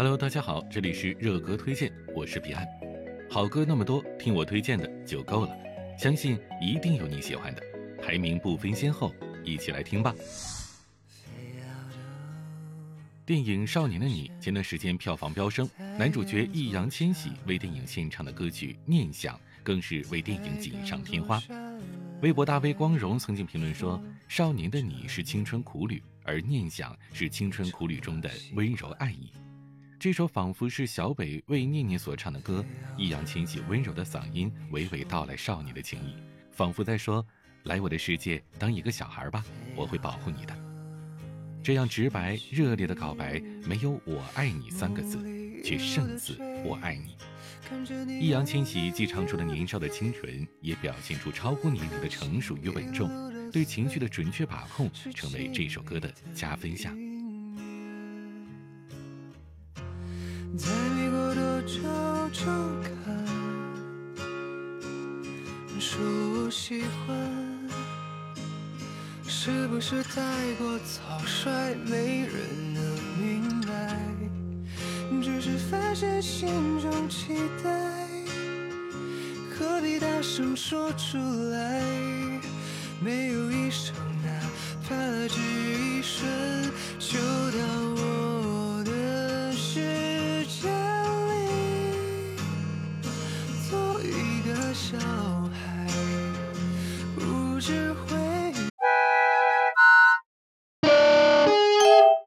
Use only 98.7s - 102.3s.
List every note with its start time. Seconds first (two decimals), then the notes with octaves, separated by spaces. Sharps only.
98.80 B4 E5 G5 G#5
99.75 A#5 C6 E6 F#6
100.84 D#4 D5
101.47 G#4
101.80 E5 G5